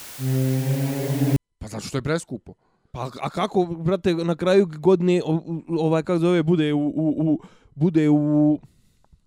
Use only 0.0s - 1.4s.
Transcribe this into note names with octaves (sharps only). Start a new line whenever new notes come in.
C3
C#3
D3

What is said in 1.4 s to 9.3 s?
Pa zato što je preskupo. Pa a kako, brate, na kraju godine ovaj kako zove bude u, u, u bude u